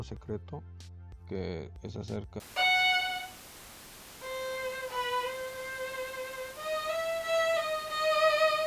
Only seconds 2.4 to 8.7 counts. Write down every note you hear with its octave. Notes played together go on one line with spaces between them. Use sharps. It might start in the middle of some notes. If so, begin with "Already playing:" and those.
F#5
C5
B4
C5
C5
D#5
E5
E5
D#5
D#5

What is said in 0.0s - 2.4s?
Secreto, que es acerca